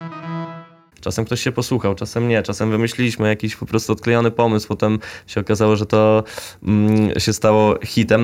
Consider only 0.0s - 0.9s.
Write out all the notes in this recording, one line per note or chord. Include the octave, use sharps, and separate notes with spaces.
E3
D#4
E3